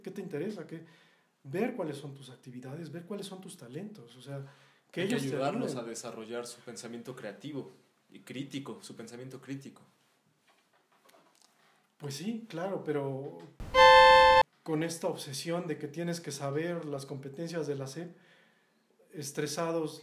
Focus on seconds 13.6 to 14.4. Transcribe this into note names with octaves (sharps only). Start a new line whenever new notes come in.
C5 A5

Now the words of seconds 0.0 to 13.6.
qué te interesa? ¿Qué? Ver cuáles son tus actividades, ver cuáles son tus talentos. O sea, que ellos ayudarlos a desarrollar su pensamiento creativo y crítico, su pensamiento crítico. Pues sí, claro, pero